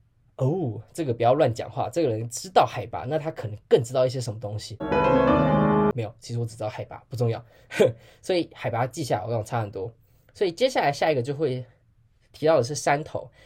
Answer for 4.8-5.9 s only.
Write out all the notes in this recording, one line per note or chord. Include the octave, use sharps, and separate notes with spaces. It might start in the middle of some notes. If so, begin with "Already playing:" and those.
Already playing: C2 D#3 C#5
C2 B4
C5
C3
C#5
D#2 D5
G#3
G#3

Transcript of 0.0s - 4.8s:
哦，这个不要乱讲话。这个人知道海拔，那他可能更知道一些什么东西。